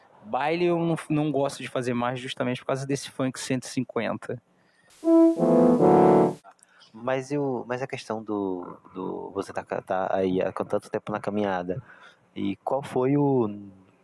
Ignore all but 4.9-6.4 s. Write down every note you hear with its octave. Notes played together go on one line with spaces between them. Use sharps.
E4
E3 F3 A3 B3
A2 D3 E3 F#3 A#3